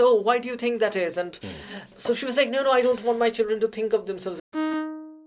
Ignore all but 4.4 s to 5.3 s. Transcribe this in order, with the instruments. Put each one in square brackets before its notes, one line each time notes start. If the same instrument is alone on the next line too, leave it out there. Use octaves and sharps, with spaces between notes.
[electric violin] D#4